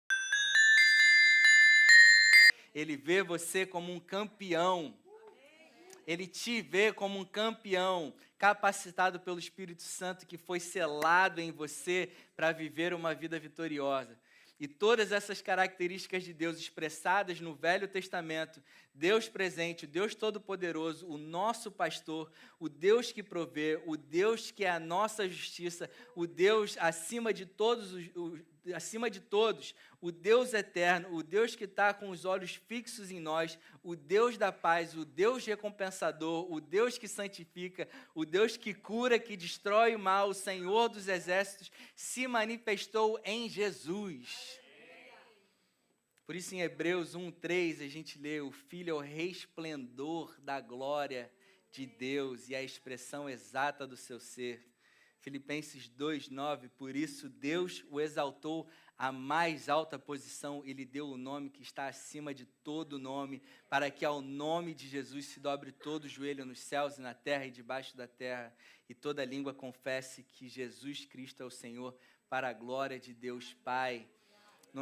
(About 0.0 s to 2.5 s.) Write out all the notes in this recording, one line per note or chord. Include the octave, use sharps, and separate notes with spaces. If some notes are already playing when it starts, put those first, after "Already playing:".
G6
G#6
A6
C7
A6
A6
A#6
C7